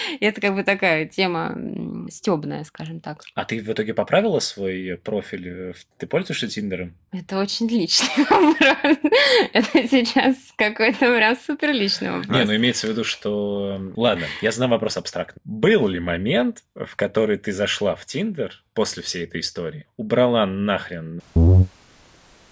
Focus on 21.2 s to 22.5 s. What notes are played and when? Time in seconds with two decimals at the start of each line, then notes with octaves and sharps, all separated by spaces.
21.36 E2
21.47 F#2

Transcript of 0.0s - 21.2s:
И это как бы такая тема стебная, скажем так. А ты в итоге поправила свой профиль ты пользуешься Тиндером? Это очень личный вопрос. Это сейчас какой-то прям супер личный вопрос. Не, ну имеется в виду, что... Ладно, я знаю вопрос абстрактно. Был ли момент, в который ты зашла в Тиндер после всей этой истории, убрала нахрен